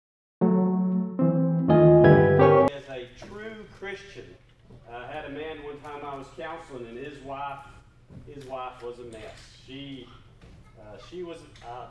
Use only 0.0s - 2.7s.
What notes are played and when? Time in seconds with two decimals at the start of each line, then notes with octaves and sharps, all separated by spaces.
0.41 F#3 A3
1.19 E3 C4
1.68 D#2 D#3 A3 F4 D#5 G#5
2.04 G2 D3 G4 B4 E5 G#6
2.39 C4 G4 A#4 C#5 G#5 C#6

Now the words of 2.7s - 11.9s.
as a true Christian. Uh, I had a man one time I was counseling, and his wife, his wife was a mess. She, uh, she was. Uh,